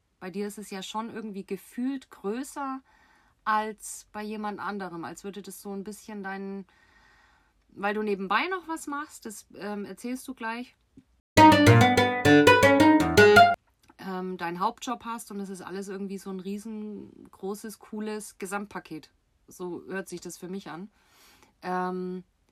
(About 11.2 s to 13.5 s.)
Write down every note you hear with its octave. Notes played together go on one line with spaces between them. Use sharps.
D#4
D4
A#2
B3
B3
D3
B4
C#4
D#4
E2
G#3
F5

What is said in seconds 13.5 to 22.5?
ähm, deinen Hauptjob hast und es ist alles irgendwie so ein riesengroßes, cooles Gesamtpaket. So hört sich das für mich an. Ähm,